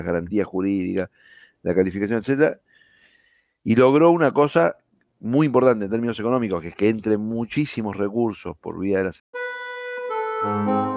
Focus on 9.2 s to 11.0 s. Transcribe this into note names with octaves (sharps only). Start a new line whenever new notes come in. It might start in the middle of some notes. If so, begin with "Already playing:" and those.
B4
A4
G#2
C4